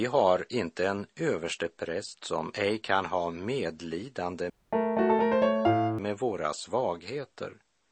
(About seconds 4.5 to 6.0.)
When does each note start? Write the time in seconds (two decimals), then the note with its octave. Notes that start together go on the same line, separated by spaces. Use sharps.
4.73 A3 A#4
4.97 A3 F#4
5.09 A4
5.19 A3 A#4
5.32 C5
5.42 A3 C#5
5.65 A2 F5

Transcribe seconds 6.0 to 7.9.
med våra svagheter,